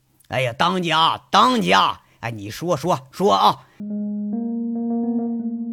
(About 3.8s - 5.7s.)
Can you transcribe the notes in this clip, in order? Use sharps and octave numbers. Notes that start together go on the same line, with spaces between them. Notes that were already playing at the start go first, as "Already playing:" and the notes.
Already playing: G#3
G#3
A#3
A#3
A#3
B3
A#3
A3